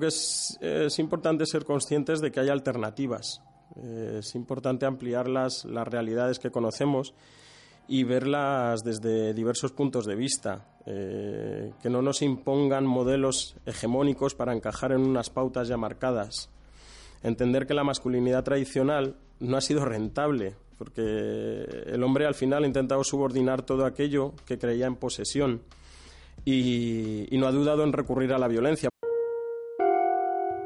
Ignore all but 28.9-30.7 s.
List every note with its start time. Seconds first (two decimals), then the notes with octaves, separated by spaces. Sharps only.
29.03 A#4
29.79 F4 G4 F5 F#5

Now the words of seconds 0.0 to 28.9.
que es, es importante ser conscientes de que hay alternativas. Eh, es importante ampliar las, realidades que conocemos y verlas desde diversos puntos de vista, eh, que no nos impongan modelos hegemónicos para encajar en unas pautas ya marcadas. Entender que la masculinidad tradicional no ha sido rentable, porque el hombre al final ha intentado subordinar todo aquello que creía en posesión y no ha dudado en recurrir a la violencia